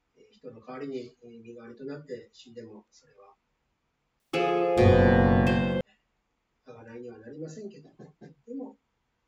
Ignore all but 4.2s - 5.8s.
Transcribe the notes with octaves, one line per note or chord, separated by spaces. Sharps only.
F3 G#4 A4
F#1 B2
C5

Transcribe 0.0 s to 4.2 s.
人の代わりに身代わりとなって死んでも、それは、